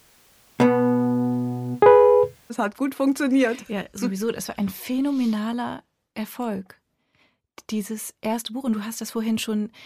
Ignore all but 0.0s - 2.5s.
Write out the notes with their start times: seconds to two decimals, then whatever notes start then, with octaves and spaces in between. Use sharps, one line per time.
0.60 B2 B3
1.82 G#4 B4